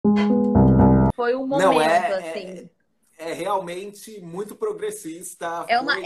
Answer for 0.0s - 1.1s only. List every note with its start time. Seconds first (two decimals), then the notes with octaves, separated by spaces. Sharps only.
0.04 G#3
0.30 B3
0.55 C2
0.79 C2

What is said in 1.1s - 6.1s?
Foi um momento, Não, é, assim. É, é, realmente muito progressista. É, uma, foi...